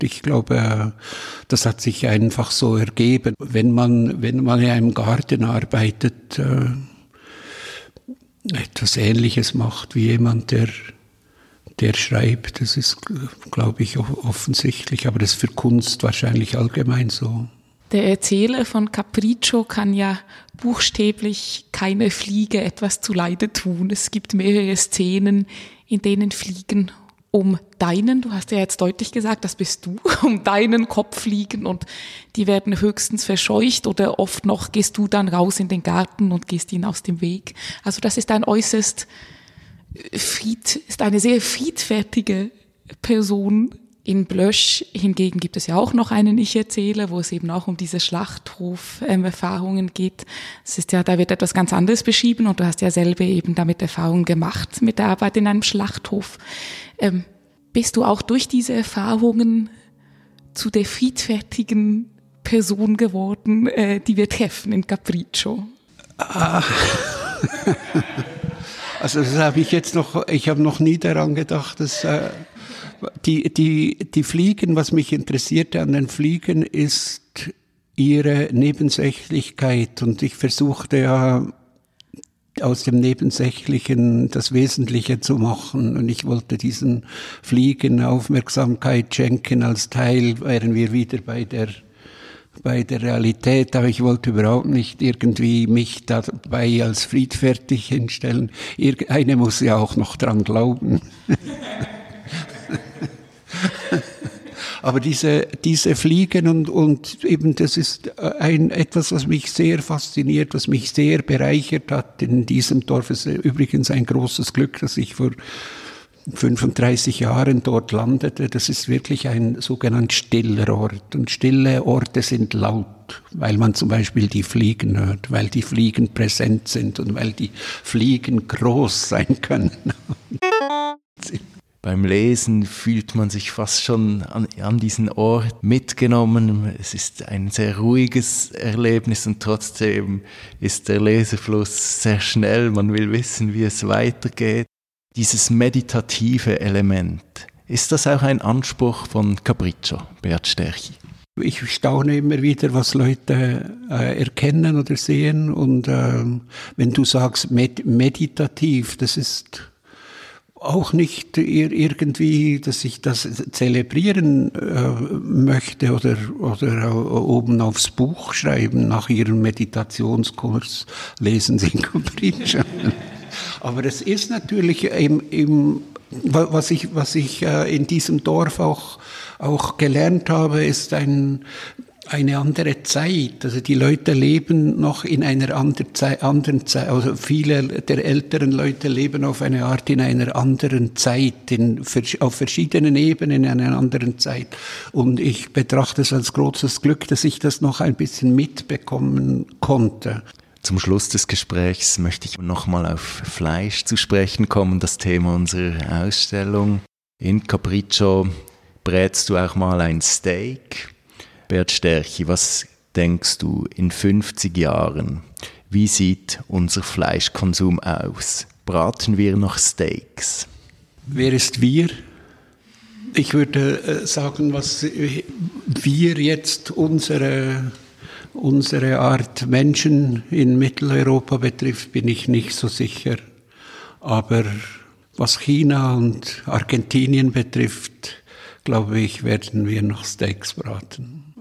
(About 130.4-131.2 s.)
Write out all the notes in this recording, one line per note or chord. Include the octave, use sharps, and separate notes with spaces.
F#4
A4
C#4
D4